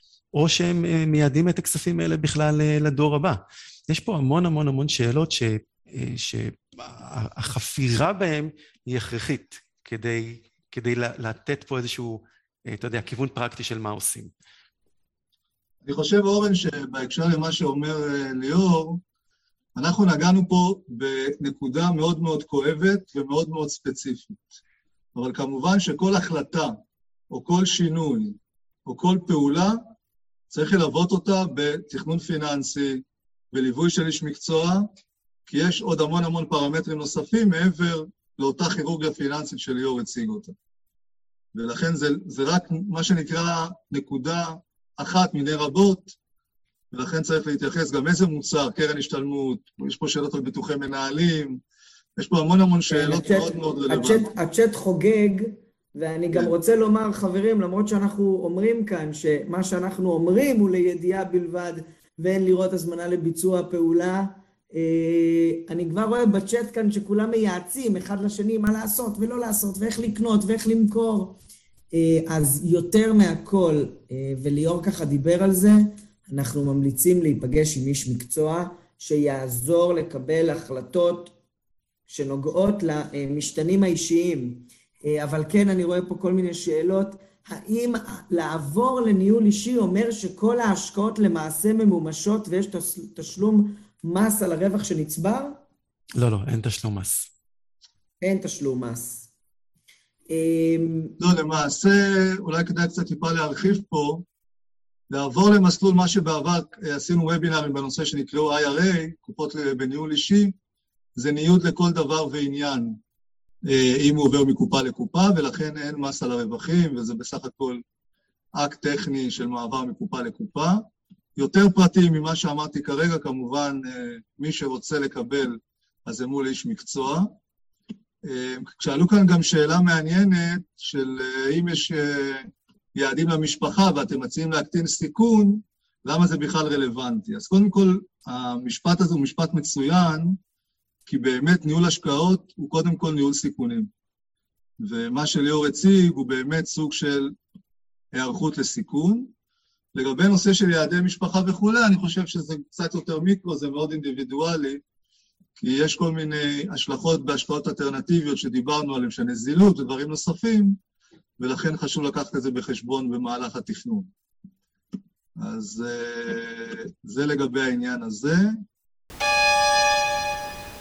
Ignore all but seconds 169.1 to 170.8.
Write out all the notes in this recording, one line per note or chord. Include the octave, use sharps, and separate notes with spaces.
D5 G#5